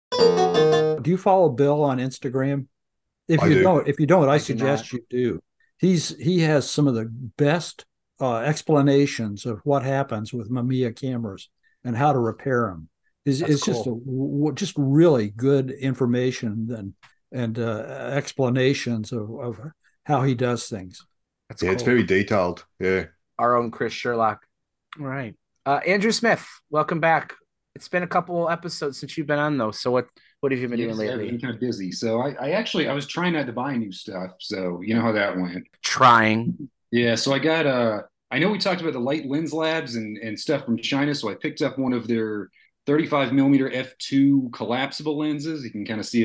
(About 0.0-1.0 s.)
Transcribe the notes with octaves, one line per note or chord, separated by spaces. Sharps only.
B4
F2 A#4
F#4
D#3 F4
F4